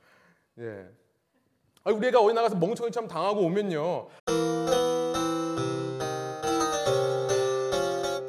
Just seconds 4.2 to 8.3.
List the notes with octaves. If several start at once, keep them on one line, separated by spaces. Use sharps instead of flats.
E3 A#3
C4
E3 B3
E3 C4
C3
D#3
D#3 E4
D#4
D4
C3 C#4
C3 D4
F3 C#4
C#4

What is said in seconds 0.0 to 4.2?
예. 아, 우리 애가 어디 나가서 멍청이처럼 당하고 오면요.